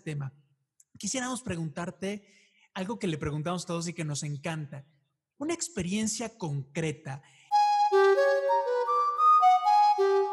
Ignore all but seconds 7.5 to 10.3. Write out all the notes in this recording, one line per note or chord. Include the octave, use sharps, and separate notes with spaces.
G#5
G4
C#5
A#5
B4
D6
D#6
F#5
G#5
G4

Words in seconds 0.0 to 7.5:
tema, quisiéramos preguntarte algo que le preguntamos todos y que nos encanta, una experiencia concreta